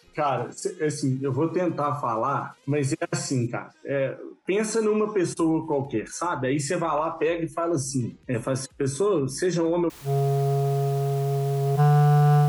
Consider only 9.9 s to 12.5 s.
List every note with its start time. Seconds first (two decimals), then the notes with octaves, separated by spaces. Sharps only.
10.03 C#3
11.77 D3